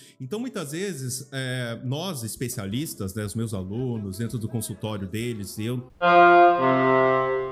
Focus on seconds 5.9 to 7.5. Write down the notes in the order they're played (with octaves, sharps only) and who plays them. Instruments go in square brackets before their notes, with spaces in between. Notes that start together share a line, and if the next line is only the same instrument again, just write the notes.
[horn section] F3
C3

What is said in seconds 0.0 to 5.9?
Então, muitas vezes, é, nós especialistas, né, os meus alunos, dentro do consultório deles, eu